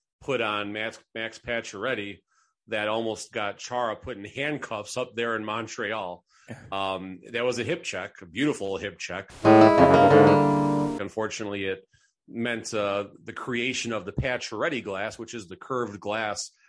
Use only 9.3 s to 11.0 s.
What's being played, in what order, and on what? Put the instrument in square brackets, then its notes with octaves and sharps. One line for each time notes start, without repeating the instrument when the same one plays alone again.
[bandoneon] A2 [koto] G#3
[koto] E4
[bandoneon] F2 [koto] C#3
[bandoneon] F#2
[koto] A#3
[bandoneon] G2
[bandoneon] G#2 [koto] D3
[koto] G3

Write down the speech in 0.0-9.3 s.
put on Max, Max Pacioretty that almost got Chara put in handcuffs up there in Montreal. Um, that was a hip check, a beautiful hip check.